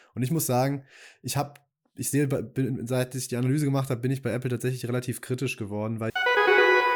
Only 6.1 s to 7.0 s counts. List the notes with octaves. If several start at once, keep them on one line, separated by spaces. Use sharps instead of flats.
F#5
B4
G#4
F#4
B4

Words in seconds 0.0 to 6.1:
Und ich muss sagen, ich habe, ich sehe, seit ich die Analyse gemacht habe, bin ich bei Apple tatsächlich relativ kritisch geworden, weil